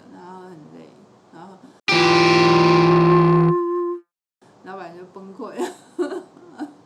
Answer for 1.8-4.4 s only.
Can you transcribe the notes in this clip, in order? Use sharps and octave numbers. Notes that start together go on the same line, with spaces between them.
E3 F4 G4